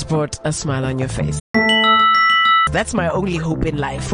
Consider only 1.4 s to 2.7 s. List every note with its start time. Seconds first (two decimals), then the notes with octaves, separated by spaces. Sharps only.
1.54 A3 B6
1.69 F#7
1.84 E6
2.00 E6
2.15 B6
2.30 F#7
2.45 E6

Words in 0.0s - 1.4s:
brought a smile on your face.